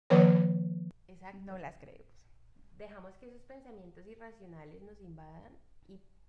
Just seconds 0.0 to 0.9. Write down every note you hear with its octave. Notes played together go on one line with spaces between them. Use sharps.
D#3 F3 A#3 B4 C#5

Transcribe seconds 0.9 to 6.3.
exacto. No las creemos. Dejamos que esos pensamientos irracionales nos invadan y